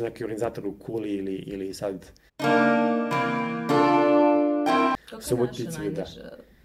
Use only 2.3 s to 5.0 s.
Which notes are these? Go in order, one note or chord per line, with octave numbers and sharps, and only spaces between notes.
A#3 D4 D#4
E3 A#3 C4
D4 F4 A4
C4 E4 A#4 G5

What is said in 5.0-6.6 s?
Subotici. Da.